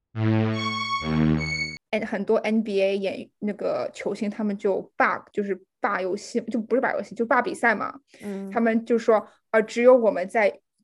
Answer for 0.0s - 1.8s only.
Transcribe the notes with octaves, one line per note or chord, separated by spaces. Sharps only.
A2
C#6
D#2
C#7